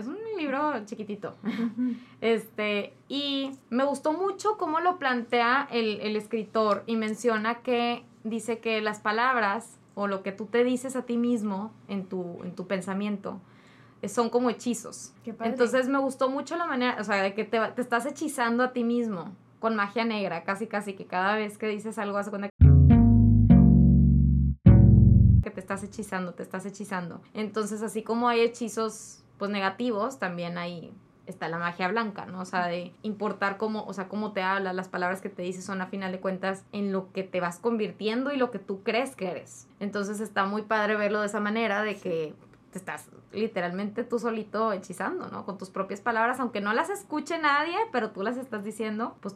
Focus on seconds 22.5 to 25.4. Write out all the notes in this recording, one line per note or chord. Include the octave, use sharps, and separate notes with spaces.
E2 C#3
G#1 E2 A#3
C#2 F#3 A#3
F1 C2 A2 F#3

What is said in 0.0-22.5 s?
es un libro chiquitito. este, y me gustó mucho cómo lo plantea el, el escritor y menciona que dice que las palabras o lo que tú te dices a ti mismo en tu, en tu pensamiento eh, son como hechizos. Qué padre. Entonces me gustó mucho la manera, o sea, de que te, te estás hechizando a ti mismo con magia negra, casi casi que cada vez que dices algo hace cuenta